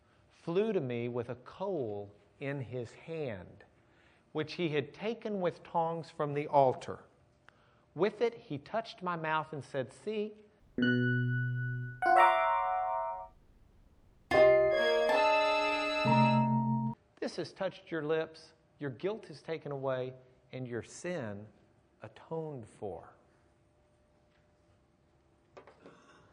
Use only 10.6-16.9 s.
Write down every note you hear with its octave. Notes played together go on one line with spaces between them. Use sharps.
B2 F#6
F4 F#5
C#5 E5 F#5 A#5 C6 D6
C2 F4 G4 D#5 C7
A#3 C#5 G#6
D4 G#4 A5 E6
C3 A3 A#5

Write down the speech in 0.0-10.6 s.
flew to me with a coal in his hand, which he had taken with tongs from the altar. With it, he touched my mouth and said, See,